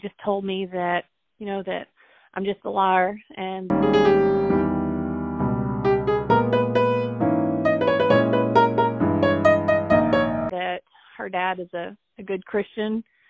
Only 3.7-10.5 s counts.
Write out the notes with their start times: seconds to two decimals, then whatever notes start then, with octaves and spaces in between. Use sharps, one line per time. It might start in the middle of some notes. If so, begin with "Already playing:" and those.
Already playing: G#1 G#2 G3 A#3 C#4
3.82 G#4
3.93 G#4
4.05 G4
4.50 E2 D#3 G3
5.39 C#2 B2 G3
5.85 G4
6.07 G#4
6.29 A#2 G#3 B3 A#4
6.53 B4
6.75 B4
7.20 G#2 E3 A#3 C#4
7.65 D#5
7.81 B4
7.87 C#5
8.00 B4
8.10 A#2 G#3 C#4 E4 C#5
8.33 B4
8.55 A#4
8.78 A#4
9.00 G2 E3 G#3
9.23 C#5
9.45 D#5
9.68 D#5
9.90 A#1 G#2 D#3 A#3 D#4 D#5
10.13 C#5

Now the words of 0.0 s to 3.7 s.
just told me that you know that I'm just a liar and